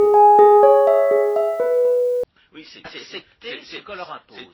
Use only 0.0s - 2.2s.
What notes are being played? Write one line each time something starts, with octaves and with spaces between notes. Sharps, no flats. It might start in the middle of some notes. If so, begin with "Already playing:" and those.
Already playing: G#4
G#5
G#4
C#5
E5
G#4
E5
B4
B4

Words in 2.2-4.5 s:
oui, accepter ce qu'on leur impose.